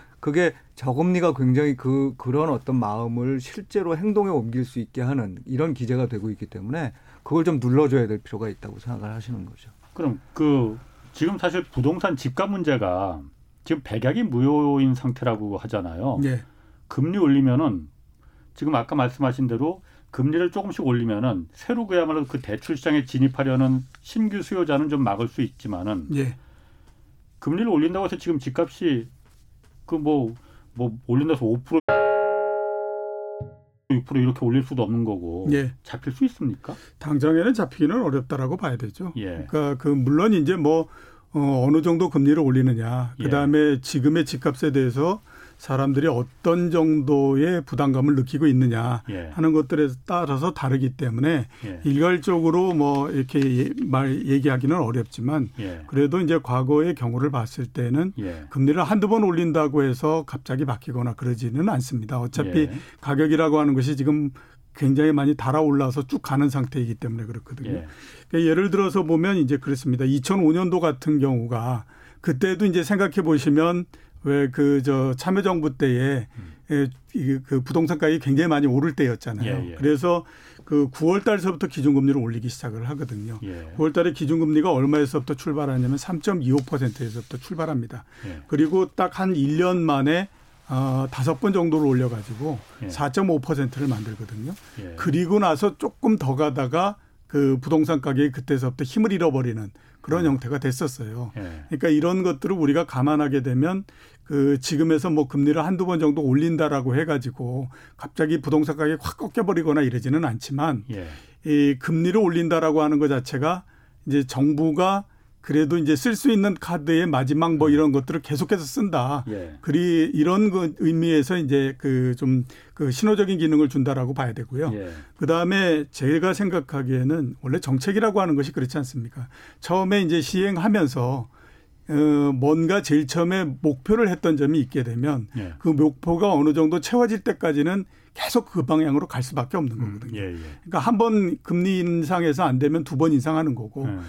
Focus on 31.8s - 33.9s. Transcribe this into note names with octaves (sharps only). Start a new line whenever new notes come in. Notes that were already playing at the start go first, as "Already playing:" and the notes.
G#4 C#5 D#5 G#5 F6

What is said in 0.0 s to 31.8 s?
그게 저금리가 굉장히 그 그런 어떤 마음을 실제로 행동에 옮길 수 있게 하는 이런 기제가 되고 있기 때문에 그걸 좀 눌러줘야 될 필요가 있다고 생각을 하시는 거죠. 그럼 그 지금 사실 부동산 집값 문제가 지금 백약이 무효인 상태라고 하잖아요. 예. 금리 올리면은 지금 아까 말씀하신 대로 금리를 조금씩 올리면은 새로 그야말로 그 대출 시장에 진입하려는 신규 수요자는 좀 막을 수 있지만은 예. 금리를 올린다고 해서 지금 집값이 그 뭐뭐 올린다서 5%